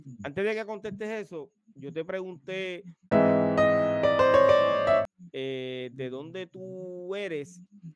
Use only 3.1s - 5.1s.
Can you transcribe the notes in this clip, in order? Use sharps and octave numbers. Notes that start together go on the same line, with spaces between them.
G#2 E3 G#3 C4 E5
D#5
D5
C5
C#5
D5
E5